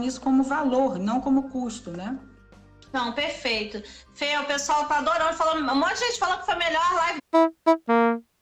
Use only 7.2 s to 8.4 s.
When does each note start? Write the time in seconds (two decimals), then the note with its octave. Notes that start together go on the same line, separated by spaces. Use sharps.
7.34 E4
7.67 E4
7.89 A#3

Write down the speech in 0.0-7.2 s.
nisso como valor, não como custo, né? Não, perfeito. Fê, o pessoal tá adorando, falando, um monte de gente falou que foi a melhor live